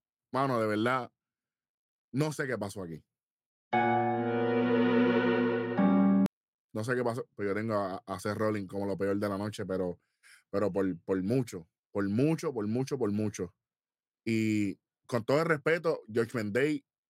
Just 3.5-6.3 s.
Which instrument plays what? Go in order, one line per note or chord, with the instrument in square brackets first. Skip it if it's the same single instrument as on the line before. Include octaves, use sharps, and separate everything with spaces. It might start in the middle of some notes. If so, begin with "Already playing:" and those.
[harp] A#2 F#5 G#5
[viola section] F#3 B3 A#4
[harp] G3 C#4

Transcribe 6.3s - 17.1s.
No sé qué pasó, pero yo tengo a, a hacer Rolling como lo peor de la noche, pero, pero por, por mucho, por mucho, por mucho, por mucho. Y con todo el respeto, Judgment Day